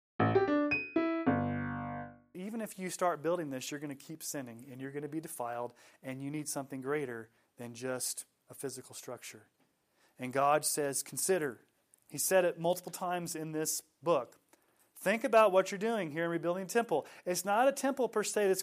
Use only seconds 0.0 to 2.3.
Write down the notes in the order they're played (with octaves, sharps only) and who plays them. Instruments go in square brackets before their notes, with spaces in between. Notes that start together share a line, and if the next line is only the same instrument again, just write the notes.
[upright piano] A1
G4
D4
D#7
E4
G1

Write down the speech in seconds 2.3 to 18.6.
even if you start building this, you're going to keep sinning and you're going to be defiled, and you need something greater than just a physical structure. And God says, Consider he said it multiple times in this book. Think about what you're doing here in rebuilding the temple. It's not a temple per se that's